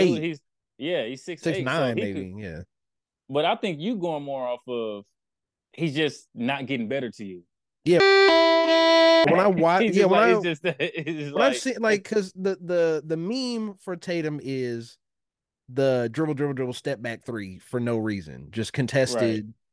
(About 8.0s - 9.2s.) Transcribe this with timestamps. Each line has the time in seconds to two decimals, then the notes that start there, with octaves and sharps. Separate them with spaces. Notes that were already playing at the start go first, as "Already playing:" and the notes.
Already playing: G4
8.28 E4
8.67 E4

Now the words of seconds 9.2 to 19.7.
When I watch yeah, when like, I it's just it's when like I've seen like because the the the meme for Tatum is the dribble dribble dribble step back three for no reason, just contested.